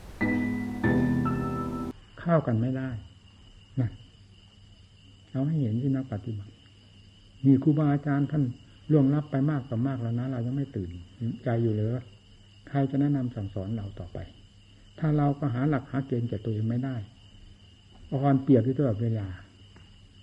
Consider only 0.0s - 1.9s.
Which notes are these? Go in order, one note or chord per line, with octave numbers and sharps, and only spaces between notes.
G#2 G#3 B3 B6
E2 C3 G#3 B3 A6
E6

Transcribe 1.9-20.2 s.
เข้ากันไม่ได้นะเอาให้เห็นที่นักปฏิบัติมีครูบาอาจารย์ท่านล่วงลับไปมากต่อมากแล้วนะ เรายังไม่ตื่นใจอยู่เลยใครจะแนะนำสั่งสอนเราต่อไปถ้าเราก็หาหลักหาเกณฑ์แก่ตัวเองไม่ได้อ่อนเปียกที่ตลอดเวลา